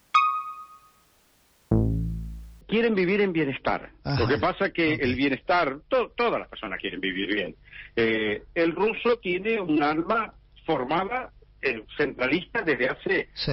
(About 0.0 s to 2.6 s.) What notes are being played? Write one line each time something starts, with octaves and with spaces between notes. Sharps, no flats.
C#6 D#6
A1